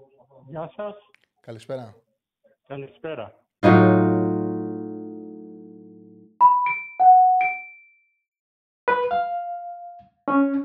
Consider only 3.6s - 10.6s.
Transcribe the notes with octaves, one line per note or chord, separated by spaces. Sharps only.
A2 F#3 D#4 F4
B5
D7
F#5
D7
B4
F5
C#4